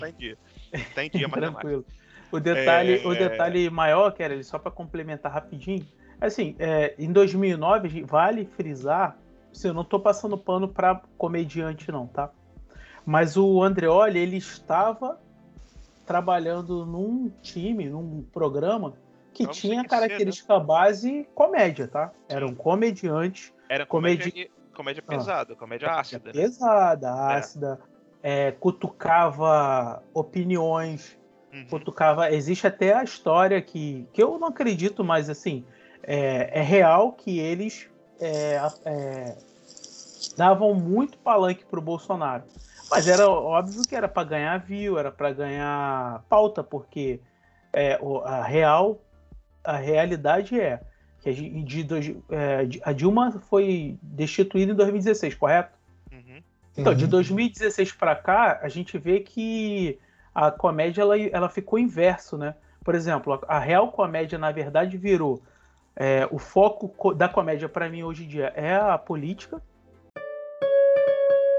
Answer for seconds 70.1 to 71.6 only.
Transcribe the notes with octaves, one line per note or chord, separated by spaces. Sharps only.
D5
C#5
D5
C#5
C#5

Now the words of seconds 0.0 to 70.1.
tá em dia. Tá em dia, matemática. Tranquilo. O detalhe, É, o detalhe maior, era só para complementar rapidinho, assim, é, em 2009 vale frisar, assim, eu não tô passando pano para comediante não, tá? Mas o Andreoli ele estava trabalhando num time, num programa que Vamos tinha né? característica base comédia, tá? Era um comediante Era Comedi- comédia, comédia Ah. pesada, comédia ácida. né? pesada, ácida, é, cutucava opiniões, Uhum. cutucava. Existe até a história que, que eu não acredito, mas assim, é, é real que eles é, é, davam muito palanque pro Bolsonaro. Mas era óbvio que era para ganhar view, era para ganhar pauta, porque é, a real, a realidade é que a, de é, a Dilma foi destituída em 2016, correto? Uhum. Então, de Uhum. 2016 para cá, a gente vê que a comédia ela, ela ficou inverso, né? Por exemplo, a, a real comédia, na verdade, virou. é, o foco co- da comédia, para mim, hoje em dia, é a política.